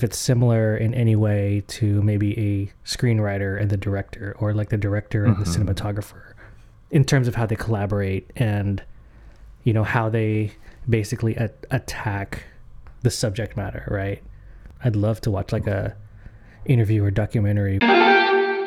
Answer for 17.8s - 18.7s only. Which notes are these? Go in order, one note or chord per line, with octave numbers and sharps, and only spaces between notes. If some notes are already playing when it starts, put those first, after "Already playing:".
A#3
G4
F4
A4
G4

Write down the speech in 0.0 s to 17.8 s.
it's similar in any way to maybe a screenwriter and the director, or like the director and the cinematographer, in terms of how they collaborate and, you know, how they basically a- attack the subject matter, right? I'd love to watch like a interview or documentary